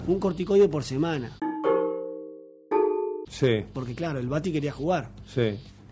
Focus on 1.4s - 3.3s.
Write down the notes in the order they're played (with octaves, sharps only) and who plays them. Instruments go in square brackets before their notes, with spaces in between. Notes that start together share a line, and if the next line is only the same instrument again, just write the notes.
[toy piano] D#4
D#4 G4 A#4 C5 C#6
D#4 F#4 G#4 A4 A5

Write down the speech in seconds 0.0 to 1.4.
Un corticoide por semana.